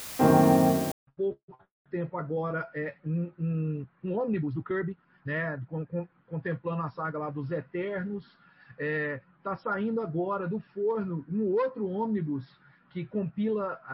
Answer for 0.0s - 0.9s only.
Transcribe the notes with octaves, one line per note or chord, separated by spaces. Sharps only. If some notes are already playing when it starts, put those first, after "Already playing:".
F#2 A2 D#3 A#3 C4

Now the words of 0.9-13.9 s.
pouco tempo agora é um, um, um ônibus do Kirby, né, com, com, contemplando a saga lá dos Eternos, está é, tá saindo agora do forno um outro ônibus que compila